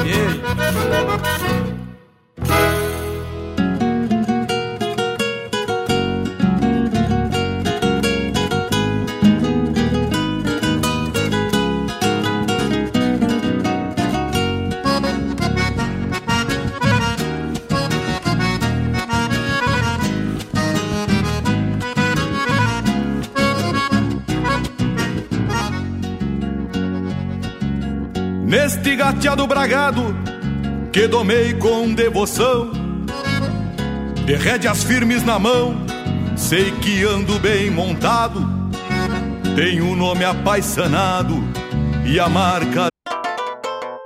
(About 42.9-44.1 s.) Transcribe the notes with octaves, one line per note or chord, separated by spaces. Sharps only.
F4
B2 E4 G4
A3 F4 A4
G4 B4
B2
B2 A4 C5
B2